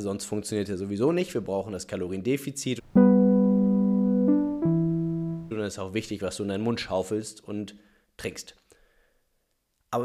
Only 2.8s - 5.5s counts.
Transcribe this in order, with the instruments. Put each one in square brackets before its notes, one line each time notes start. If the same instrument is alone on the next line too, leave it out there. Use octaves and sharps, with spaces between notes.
[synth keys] G3 B3 B4
D4
E3 E4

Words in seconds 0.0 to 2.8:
sonst funktioniert ja sowieso nicht. Wir brauchen das Kaloriendefizit